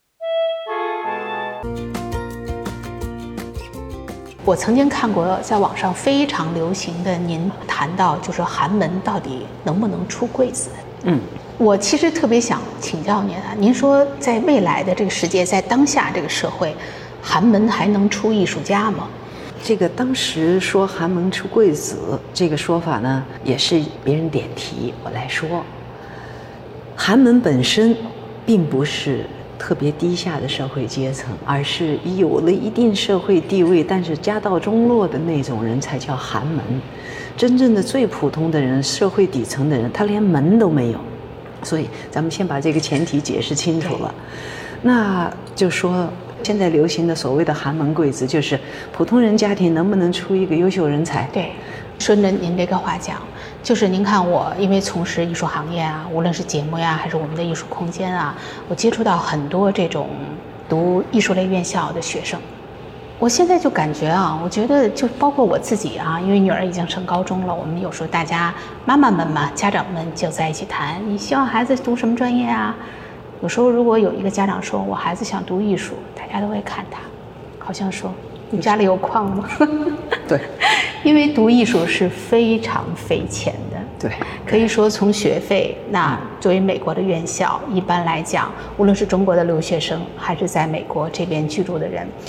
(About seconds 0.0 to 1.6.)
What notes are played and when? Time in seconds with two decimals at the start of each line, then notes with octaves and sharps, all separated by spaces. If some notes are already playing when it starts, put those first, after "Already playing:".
0.21 E5
0.67 F4 G#4 A4 C#6
1.03 B2 G#3 A5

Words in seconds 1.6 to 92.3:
我曾经看过在网上非常流行的，您谈到就是寒门到底能不能出贵子？嗯，我其实特别想请教您啊，您说在未来的这个世界，在当下这个社会，寒门还能出艺术家吗？这个当时说寒门出贵子这个说法呢，也是别人点题，我来说。寒门本身并不是特别低下的社会阶层，而是有了一定社会地位，但是家道中落的那种人才叫寒门。真正的最普通的人，社会底层的人，他连门都没有。所以，咱们先把这个前提解释清楚了。那就说。现在流行的所谓的寒门贵子，就是普通人家庭能不能出一个优秀人才？对，顺着您这个话讲，就是您看我，因为从事艺术行业啊，无论是节目呀，还是我们的艺术空间啊，我接触到很多这种读艺术类院校的学生。我现在就感觉啊，我觉得就包括我自己啊，因为女儿已经上高中了，我们有时候大家妈妈们嘛，家长们就在一起谈，你希望孩子读什么专业啊？有时候，如果有一个家长说我孩子想读艺术，大家都会看他，好像说你家里有矿吗？对，因为读艺术是非常费钱的。对，可以说从学费，那作为美国的院校，一般来讲，无论是中国的留学生，还是在美国这边居住的人，